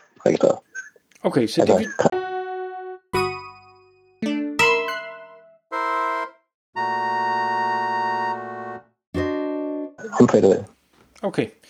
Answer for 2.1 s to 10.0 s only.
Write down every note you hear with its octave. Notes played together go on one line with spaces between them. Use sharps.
F#4
G1 F#4 B5 C#6 D#6 D#7
A3 D4
A#4 E5 B5 C6
F#6 C7
E4 A#4 C5 E5 C6
A#2 A3 F#4 A#5
D4 F#4 C5 D#5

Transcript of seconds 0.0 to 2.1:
registreret. Okay, så altså,